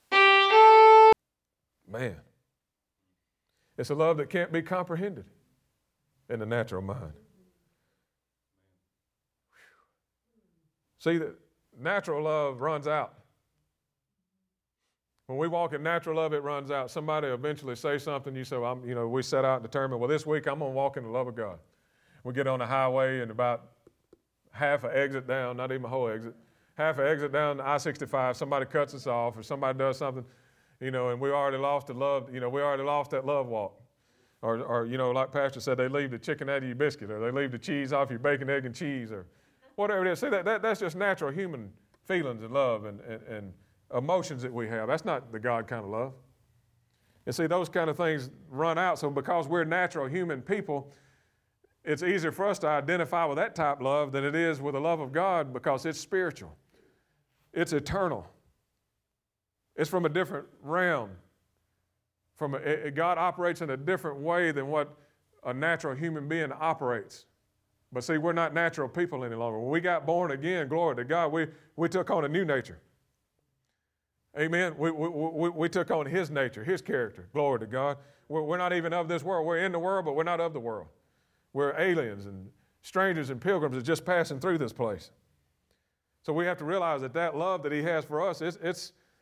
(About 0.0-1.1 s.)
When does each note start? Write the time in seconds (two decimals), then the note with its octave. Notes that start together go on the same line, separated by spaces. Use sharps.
0.12 G4
0.53 A4